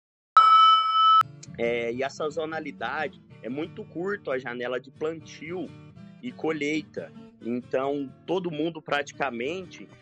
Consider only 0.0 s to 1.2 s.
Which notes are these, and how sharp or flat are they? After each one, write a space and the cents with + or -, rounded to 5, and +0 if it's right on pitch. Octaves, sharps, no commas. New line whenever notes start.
E6 -20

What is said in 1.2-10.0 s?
é, e a sazonalidade é muito curto a janela de plantio e colheita. Então, todo mundo praticamente,